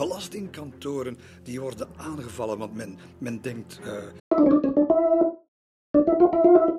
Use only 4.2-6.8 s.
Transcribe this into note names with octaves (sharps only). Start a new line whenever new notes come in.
E4
D4
C#4
D4
C#4
D4
E4
D4
E4
F4
E4
F4
E4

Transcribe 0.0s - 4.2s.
Belastingkantoren die worden aangevallen, want men, men denkt, uh,